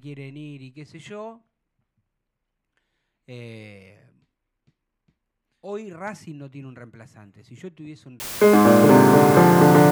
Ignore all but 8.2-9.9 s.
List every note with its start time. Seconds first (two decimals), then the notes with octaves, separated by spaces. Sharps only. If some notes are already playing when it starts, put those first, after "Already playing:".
8.41 G#3
8.53 G#2
8.65 A#2
8.83 D3
8.89 C3
9.13 D3
9.37 F3
9.61 D3
9.75 D3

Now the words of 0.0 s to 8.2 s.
quieren ir y qué sé yo. Eh, hoy Racing no tiene un reemplazante. Si yo tuviese un